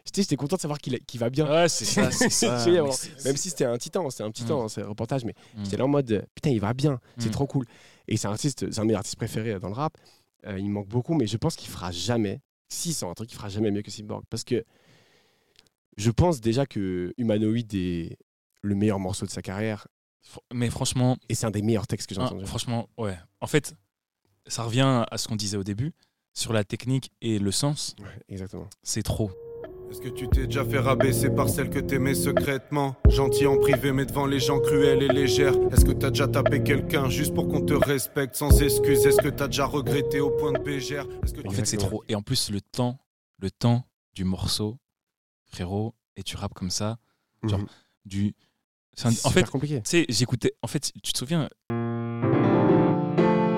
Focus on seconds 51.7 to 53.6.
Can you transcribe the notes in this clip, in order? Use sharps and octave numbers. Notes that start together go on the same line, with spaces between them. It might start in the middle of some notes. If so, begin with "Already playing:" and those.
Already playing: A#2
A2 C3
A#2 D3
G3
F3
D#3
D3 F3
F3 A3